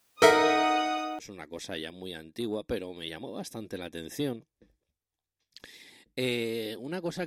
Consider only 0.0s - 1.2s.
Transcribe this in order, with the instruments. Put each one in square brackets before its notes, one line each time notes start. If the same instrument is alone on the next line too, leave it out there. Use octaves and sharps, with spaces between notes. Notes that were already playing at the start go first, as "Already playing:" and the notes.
[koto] D#4 [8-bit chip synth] A4 A#4 E5 [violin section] F#5 D#6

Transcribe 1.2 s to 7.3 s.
es una cosa ya muy antigua, pero me llamó bastante la atención. Eh, una cosa